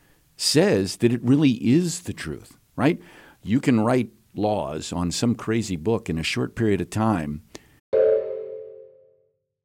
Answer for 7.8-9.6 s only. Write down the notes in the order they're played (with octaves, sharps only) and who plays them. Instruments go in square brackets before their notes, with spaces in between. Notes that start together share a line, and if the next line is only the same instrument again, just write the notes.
[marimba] G4 A4 C5 C#5 D#5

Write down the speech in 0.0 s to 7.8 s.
says that it really is the truth, right? You can write laws on some crazy book in a short period of time